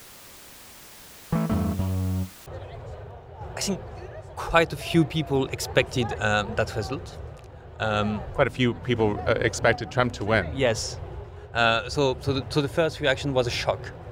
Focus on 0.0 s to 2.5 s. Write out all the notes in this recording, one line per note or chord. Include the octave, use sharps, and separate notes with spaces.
E3 A3
E2 G2 A3
F#2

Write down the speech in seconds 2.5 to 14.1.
I think quite a few people expected um, that result. Um, Quite a few people uh, expected Trump to win. yes. Uh, so, so the, so the first reaction was a shock.